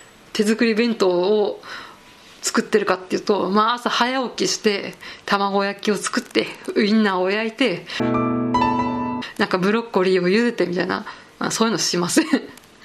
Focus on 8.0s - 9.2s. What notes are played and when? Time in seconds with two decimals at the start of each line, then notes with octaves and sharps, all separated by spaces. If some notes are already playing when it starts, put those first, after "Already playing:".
Already playing: B2 A3 E4
8.14 D6
8.54 B5
8.61 A5
8.79 B5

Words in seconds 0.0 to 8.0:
手作り弁当を作ってるかっていうと、まあ、朝早起きして卵焼きを作ってウインナーを焼いて